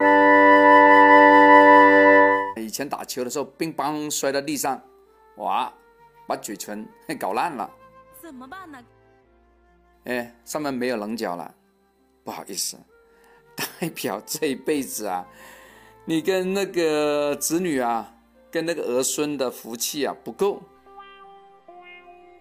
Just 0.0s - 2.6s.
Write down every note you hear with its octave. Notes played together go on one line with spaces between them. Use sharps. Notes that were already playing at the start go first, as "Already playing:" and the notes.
G2 D4 D5 A5 B5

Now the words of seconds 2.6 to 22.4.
以前打球的时候，乒乓摔到地上，哇，把嘴唇搞烂了，怎么办呢？哎，上面没有棱角了，不好意思，代表这一辈子啊，你跟那个子女啊，跟那个儿孙的福气啊不够，